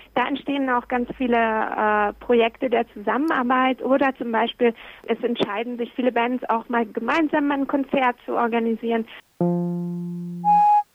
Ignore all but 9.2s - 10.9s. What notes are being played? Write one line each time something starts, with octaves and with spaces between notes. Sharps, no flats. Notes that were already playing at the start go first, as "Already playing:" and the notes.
F3
G#5